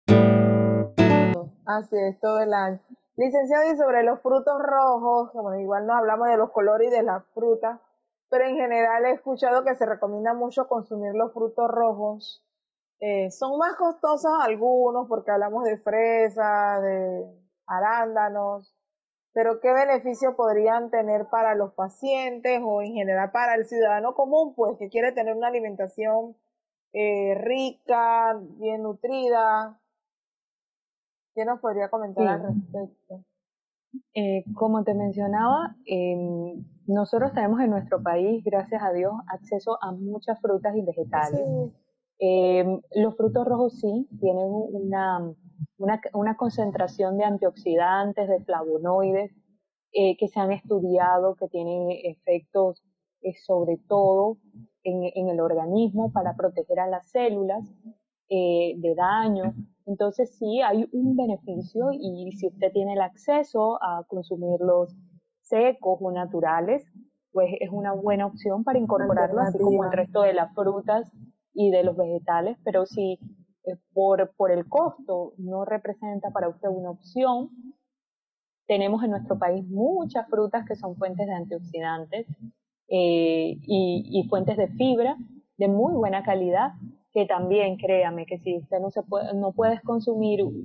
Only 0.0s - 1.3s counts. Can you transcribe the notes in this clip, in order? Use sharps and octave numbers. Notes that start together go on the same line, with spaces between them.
A2 G3 B3
A2 F#3 B3 E4
D4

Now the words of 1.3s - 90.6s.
así es, todo el año. Licenciado, y sobre los frutos rojos, bueno, igual no hablamos de los colores y de las frutas, pero en general he escuchado que se recomienda mucho consumir los frutos rojos. Eh, son más costosos algunos porque hablamos de fresas, de arándanos, pero ¿qué beneficio podrían tener para los pacientes o en general para el ciudadano común, pues que quiere tener una alimentación eh, rica, bien nutrida. ¿Qué nos podría comentar al respecto? Eh, como te mencionaba, nosotros tenemos en nuestro país, gracias a Dios, acceso a muchas frutas y vegetales. Em, los frutos rojos sí tienen una, una, una, concentración de antioxidantes, de flavonoides, eh, que se han estudiado, que tienen efectos eh, sobre todo en, el organismo para proteger a las células eh, de daño. Entonces sí hay un beneficio y si usted tiene el acceso a consumirlos secos o naturales, pues es una buena opción para incorporarlo así como el resto de las frutas y de los vegetales, pero si por, por el costo no representa para usted una opción, tenemos en nuestro país muchas frutas que son fuentes de antioxidantes eh, y, fuentes de fibra de muy buena calidad, que también créame que si usted no, se puede, no puedes consumir